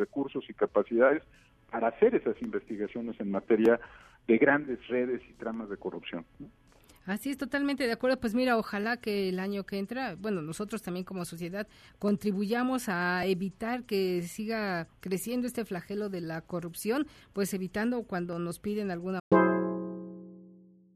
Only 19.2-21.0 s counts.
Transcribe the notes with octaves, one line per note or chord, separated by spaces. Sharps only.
F#3 E4 G#4 C5